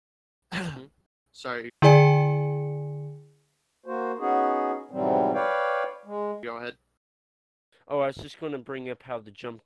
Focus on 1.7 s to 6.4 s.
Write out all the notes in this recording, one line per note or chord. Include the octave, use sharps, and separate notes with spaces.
D3 E4 G#4 D5 G#5 C#7
A#3 F#4 C5
B3 C#4 D#4 F#4 G#4
G#2 B2 E3 F#3 G3 C4
B4 C#5 D5 F5 G5
G#3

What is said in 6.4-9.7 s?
go ahead. Oh, I was just going to bring up how the jump